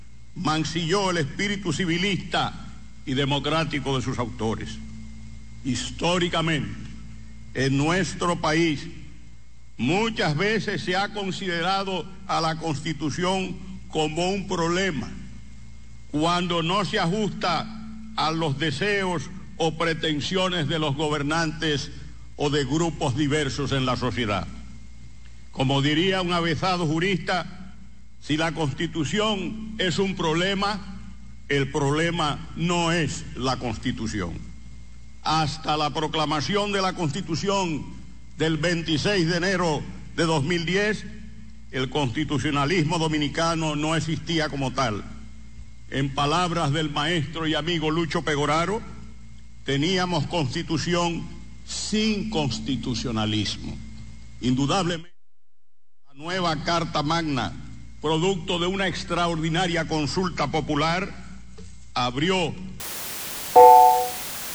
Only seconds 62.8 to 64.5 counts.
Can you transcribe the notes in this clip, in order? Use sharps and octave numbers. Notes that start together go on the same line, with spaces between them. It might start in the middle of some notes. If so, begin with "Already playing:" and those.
B4 F#5 A5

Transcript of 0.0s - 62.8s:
mancilló el espíritu civilista y democrático de sus autores. Históricamente, en nuestro país, muchas veces se ha considerado a la constitución como un problema, cuando no se ajusta a los deseos o pretensiones de los gobernantes o de grupos diversos en la sociedad. Como diría un avezado jurista, si la constitución es un problema, el problema no es la constitución. Hasta la proclamación de la constitución del 26 de enero de 2010, el constitucionalismo dominicano no existía como tal. En palabras del maestro y amigo Lucho Pegoraro, teníamos constitución sin constitucionalismo. Indudablemente, la nueva Carta Magna, producto de una extraordinaria consulta popular, abrió